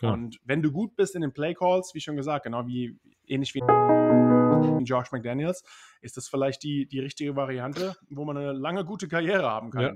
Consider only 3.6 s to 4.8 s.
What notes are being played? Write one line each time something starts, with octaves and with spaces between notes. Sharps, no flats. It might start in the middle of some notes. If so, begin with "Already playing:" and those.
Already playing: B2 B3
G#4
D#4
B2
B3
D#3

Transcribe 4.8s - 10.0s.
in Josh McDaniels, ist das vielleicht die, die richtige Variante, wo man eine lange gute Karriere haben kann.